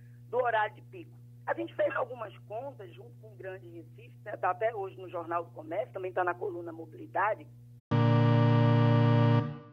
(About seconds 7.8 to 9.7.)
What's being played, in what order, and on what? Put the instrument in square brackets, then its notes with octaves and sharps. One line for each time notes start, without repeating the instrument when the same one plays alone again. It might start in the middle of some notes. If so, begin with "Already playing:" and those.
[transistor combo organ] A#2 D3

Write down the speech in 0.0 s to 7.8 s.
do horário de pico. A gente fez algumas contas junto com o Grande Recife, está né, tá até hoje no Jornal do Comércio, também está na coluna Mobilidade,